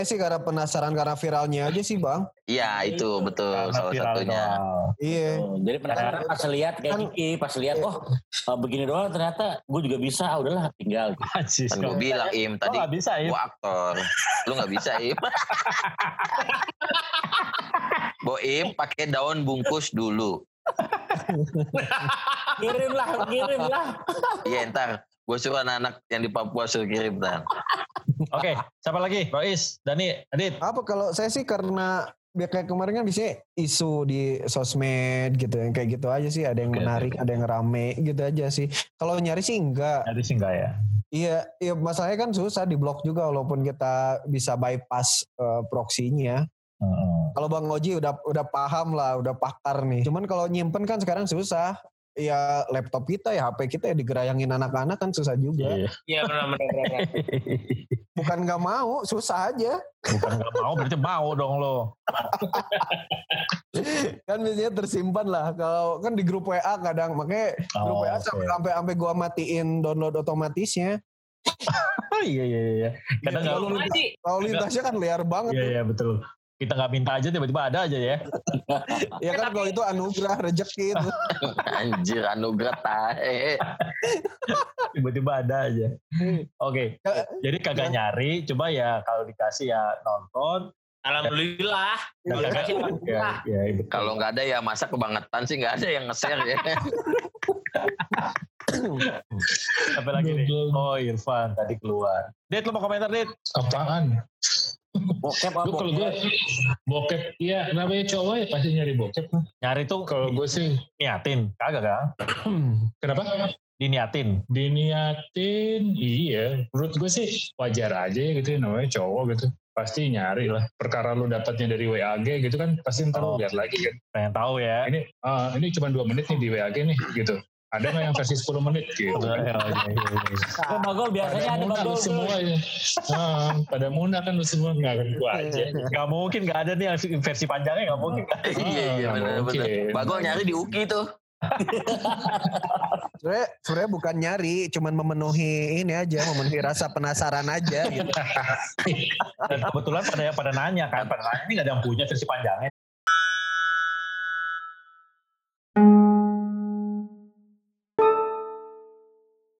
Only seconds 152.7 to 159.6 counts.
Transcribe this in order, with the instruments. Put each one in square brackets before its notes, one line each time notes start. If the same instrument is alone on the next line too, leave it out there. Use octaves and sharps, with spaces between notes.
[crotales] E6 F#6 G#6
[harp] G#3
[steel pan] A4 D#6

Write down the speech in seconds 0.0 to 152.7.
sih karena penasaran karena viralnya aja sih bang. iya itu betul Karena salah viral satunya doang. Iya. Oh, Jadi penasaran pas lihat kayak Kan- Kiki, pas lihat oh eh, begini doang ternyata gue juga bisa, ah, udahlah tinggal. Kan gue bilang im tadi gak bisa ya? gue aktor lu nggak bisa im Boim pakai daun bungkus dulu Kirim lah, kirim lah. Iya ntar Gue suruh anak-anak yang di Papua suruh kirim dan. Oke, siapa lagi? Rois, Dani, Adit. Apa kalau saya sih karena biar kayak kemarin kan bisa isu di sosmed gitu yang kayak gitu aja sih ada yang menarik ada yang rame gitu aja sih kalau nyari sih enggak Tadi sih enggak ya. iya iya masalahnya kan susah di blok juga walaupun kita bisa bypass eh, proxy-nya Heeh. kalau Bang Oji udah udah paham lah udah pakar nih cuman kalau nyimpen kan sekarang susah ya laptop kita ya HP kita ya digerayangin anak-anak kan susah juga Iya. Iya benar benar. benar. bukan nggak mau susah aja Bukan nggak mau, berarti mau dong lo. kan biasanya tersimpan lah kalau kan di grup WA kadang makanya grup Oh, WA oke. sampai sampai gua matiin download otomatisnya Oh, iya iya iya. Kadang nggak Lalu Gimana sih? lalu lintasnya kan liar banget Iya iya betul. Kita nggak minta aja tiba-tiba ada aja ya. ya kan kalau itu anugerah rezeki itu Anjir anugerah tahe. Tiba-tiba ada aja. Oke. Ya, Jadi kagak nyari, coba ya kalau dikasih ya nonton. Alhamdulillah. Kalau Ya, dikasih ya, alhamdulillah. ya, betul. Kalau nggak ada ya masa kebangetan sih nggak ada yang nge-share ya. Apa lagi nih? Oh Irfan tadi keluar. Dit lo mau komentar Dit? Apaan? Bokep apa? Kalau gue bokep, iya namanya cowok ya pasti nyari bokep. Nyari tuh Kalau gue sih, niatin, kagak kan? kenapa? Diniatin. Diniatin, iya. Menurut gue sih wajar aja ya gitu, namanya cowok gitu. Pasti nyari lah. Perkara lu dapatnya dari WAG gitu kan, pasti ntar Oh. lu lihat lagi kan. Pengen tahu ya. Ini, ah, ini cuma dua menit nih di WAG nih gitu. Ada nggak yang versi 10 menit gitu Oh, kan? iya, iya, iya. Oh, bagol biasanya ada Pada bagol. muna semua ya. Ah, pada muna kan lu semua nggak akan gua aja. Gak mungkin gak ada nih yang versi panjangnya gak mungkin. iya iya nggak benar benar. Bagol nyari di Uki tuh. Sebenarnya sebenarnya bukan nyari cuman memenuhi ini aja memenuhi rasa penasaran aja gitu Dan kebetulan pada pada nanya kan, pada nanya ini gak ada yang punya versi panjangnya